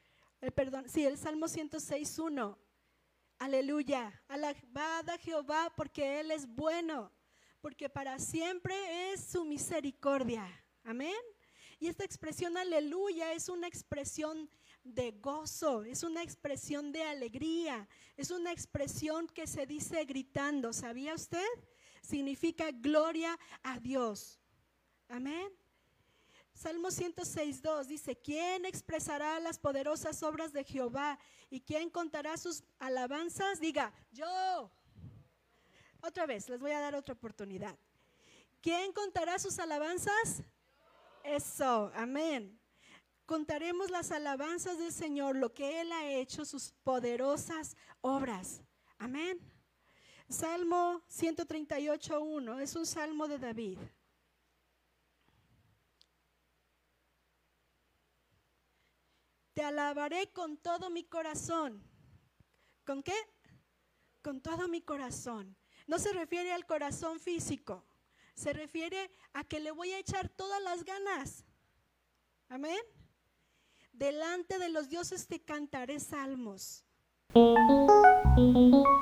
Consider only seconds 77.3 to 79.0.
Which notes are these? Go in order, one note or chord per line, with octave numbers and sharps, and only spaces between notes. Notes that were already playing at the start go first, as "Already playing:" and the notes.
A#3
A5
C#4
G#4
F#5
C2
B3
B3
C#4
C#6